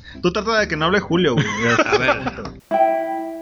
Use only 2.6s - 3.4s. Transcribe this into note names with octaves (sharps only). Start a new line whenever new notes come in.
E4 G5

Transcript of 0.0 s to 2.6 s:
Tú trata de que no hable Julio, güey. A ver.